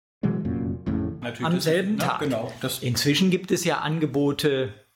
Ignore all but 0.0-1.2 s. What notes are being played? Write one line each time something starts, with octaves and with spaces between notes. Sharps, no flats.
B2 E3 F#3 G#3
F1 F#2 A#2
A1 F2 A2 C#3